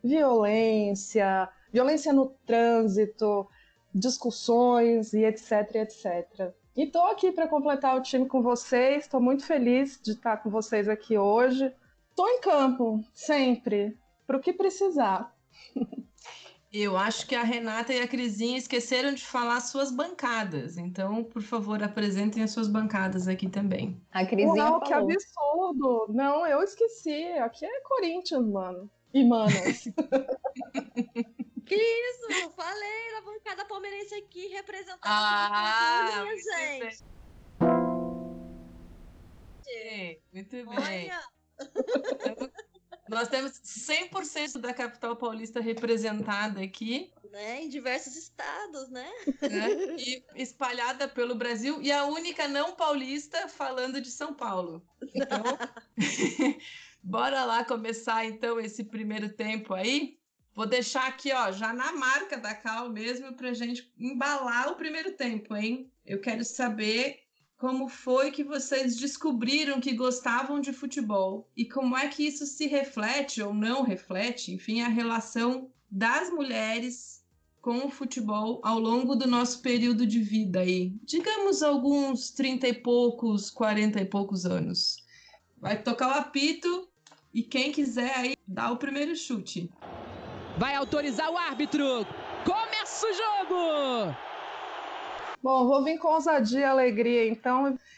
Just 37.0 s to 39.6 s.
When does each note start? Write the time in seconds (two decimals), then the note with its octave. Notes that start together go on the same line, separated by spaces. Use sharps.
37.61 F3 B3 E4 F4